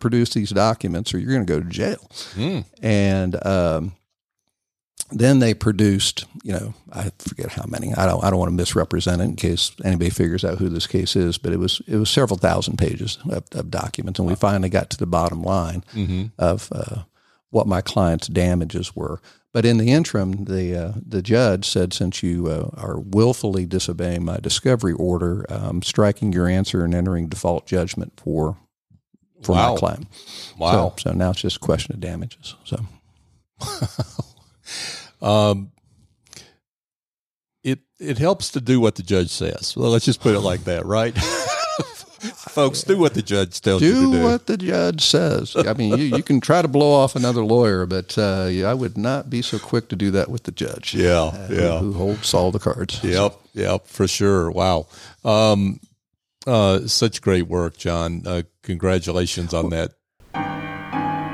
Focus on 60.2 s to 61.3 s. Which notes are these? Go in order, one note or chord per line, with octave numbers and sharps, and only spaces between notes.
G#1 G2 D#3 G5
G#1 G2 D#3 G#5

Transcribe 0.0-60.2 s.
produce these documents, or you're going to go to jail. And um, then they produced, you know, I forget how many. I don't. I don't want to misrepresent it in case anybody figures out who this case is. But it was it was several thousand pages of, of documents, and we finally got to the bottom line Mm-hmm. of uh, what my client's damages were. But in the interim, the uh, the judge said, since you uh, are willfully disobeying my discovery order, um, striking your answer and entering default judgment for for Wow. my claim. Wow. So, so now it's just a question of damages. So Um, it it helps to do what the judge says. Well, let's just put it like that, right? Folks, do what the judge tells you do to do. Do what the judge says. I mean, you, you can try to blow off another lawyer, but uh, I would not be so quick to do that with the judge. Yeah, uh, yeah. Who, holds all the cards. Yep, yep, for sure. Wow. Um, uh, such great work, John. Uh, congratulations on that.